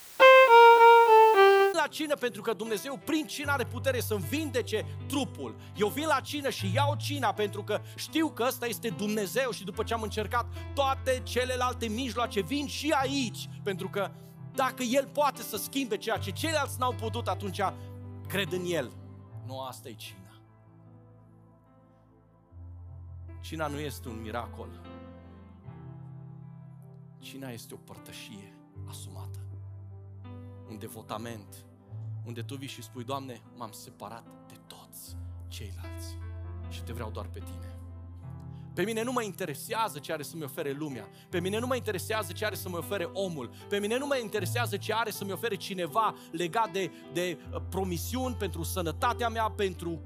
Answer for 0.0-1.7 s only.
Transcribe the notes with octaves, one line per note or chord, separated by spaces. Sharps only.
C5
A#4
A#4
A4
G4